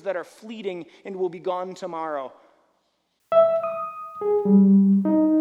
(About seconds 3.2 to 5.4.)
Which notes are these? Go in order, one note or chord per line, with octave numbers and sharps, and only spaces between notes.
E5
D#6
G#4
G3
D#4